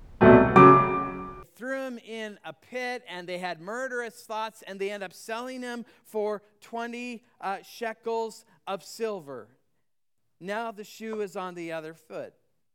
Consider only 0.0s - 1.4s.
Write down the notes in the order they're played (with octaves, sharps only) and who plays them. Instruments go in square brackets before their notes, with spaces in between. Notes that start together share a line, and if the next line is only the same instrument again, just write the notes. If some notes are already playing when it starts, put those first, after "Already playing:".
[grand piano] C2 B2 F#3 A3
C#3 F#3 D6